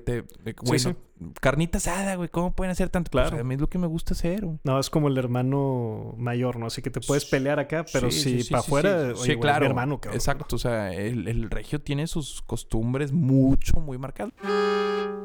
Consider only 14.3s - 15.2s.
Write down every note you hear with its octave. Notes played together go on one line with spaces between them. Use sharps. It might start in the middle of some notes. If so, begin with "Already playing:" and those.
G3 G#4